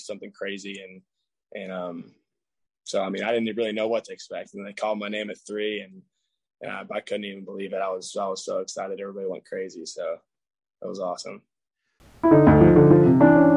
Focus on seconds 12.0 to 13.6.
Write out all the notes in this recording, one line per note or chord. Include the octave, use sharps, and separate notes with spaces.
E4
D3 D#4
D2
F3
D3
F3
C3
E3 D4
C#4